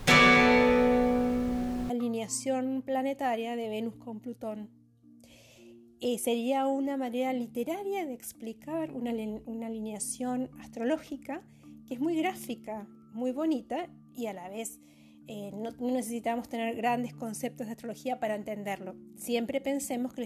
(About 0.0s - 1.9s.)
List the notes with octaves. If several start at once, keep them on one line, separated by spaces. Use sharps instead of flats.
F#3 B3 E4 A4 D5